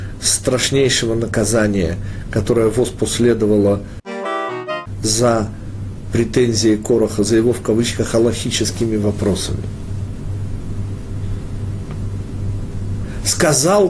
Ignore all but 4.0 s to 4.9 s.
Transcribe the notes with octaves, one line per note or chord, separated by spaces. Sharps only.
G3 A#3
G#3 E4 G4 B4 D5 E5
B2 E3 D#4 F#4
D2 F3 F4 D#5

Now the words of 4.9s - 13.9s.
за претензии Короха, за его в кавычках аллахическими вопросами. Сказал